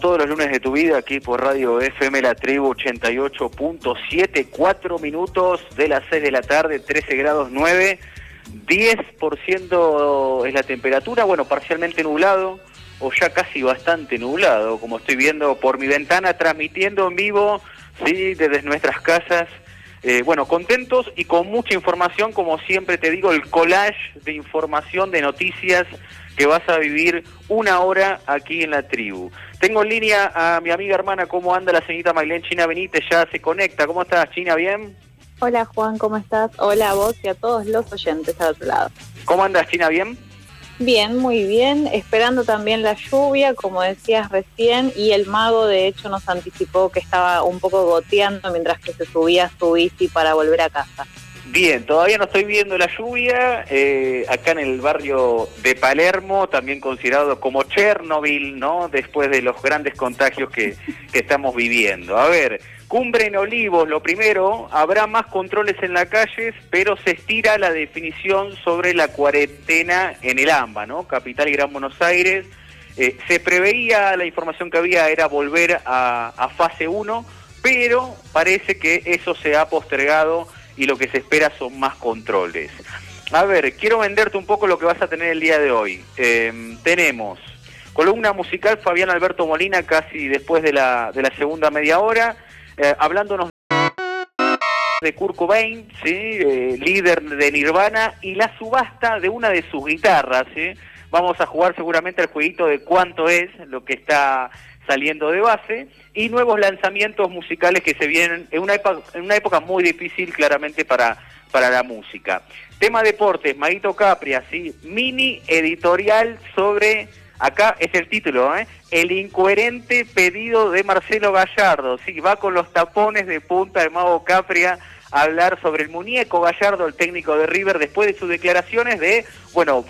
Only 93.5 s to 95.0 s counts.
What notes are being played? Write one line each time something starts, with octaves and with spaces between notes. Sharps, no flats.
D3 E4 B4 F#5 B5 C#6
F#4
C4 D#4 F#4 E5 E6
D#5 E5 A#5 C6 C#6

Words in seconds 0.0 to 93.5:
todos los lunes de tu vida, aquí por Radio FM La Tribu 88.7, 4 minutos de las 6 de la tarde, 13 grados 9, 10% es la temperatura, bueno, parcialmente nublado, o ya casi bastante nublado, como estoy viendo por mi ventana, transmitiendo en vivo, sí, desde nuestras casas eh, bueno, contentos y con mucha información, como siempre te digo, el collage de información, de noticias que vas a vivir una hora aquí en la tribu. Tengo en línea a mi amiga hermana, ¿cómo anda la señorita Mailén China Benítez? Ya se conecta. ¿Cómo estás, China? ¿Bien? Hola, Juan, ¿cómo estás? Hola a vos y a todos los oyentes al otro lado. ¿Cómo andas, China? ¿Bien? Bien, muy bien. Esperando también la lluvia, como decías recién, y el mago de hecho nos anticipó que estaba un poco goteando mientras que se subía su bici para volver a casa. Bien, todavía no estoy viendo la lluvia, eh, acá en el barrio de Palermo, también considerado como Chernobyl, ¿no? Después de los grandes contagios que, estamos viviendo. A ver, Cumbre en Olivos, lo primero, habrá más controles en las calles, pero se estira la definición sobre la cuarentena en el AMBA, ¿no? Capital y Gran Buenos Aires. Eh, se preveía, la información que había era volver a, a fase 1, pero parece que eso se ha postergado y lo que se espera son más controles. A ver, quiero venderte un poco lo que vas a tener el día de hoy. Eh, tenemos columna musical Fabián Alberto Molina casi después de la, de la segunda media hora. Eh, hablándonos